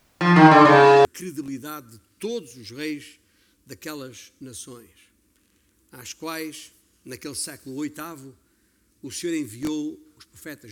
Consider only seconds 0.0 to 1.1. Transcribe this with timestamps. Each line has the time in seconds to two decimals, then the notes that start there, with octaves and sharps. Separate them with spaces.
0.21 F3
0.36 D#3
0.51 D3
0.65 C#3